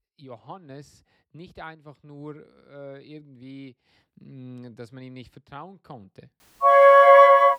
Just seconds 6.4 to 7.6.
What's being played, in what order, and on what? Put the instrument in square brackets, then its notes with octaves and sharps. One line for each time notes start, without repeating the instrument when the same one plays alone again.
[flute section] C#5 F5 B5 C#6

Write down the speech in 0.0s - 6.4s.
Johannes nicht einfach nur äh, irgendwie, mh, mm, dass man ihm nicht vertrauen konnte.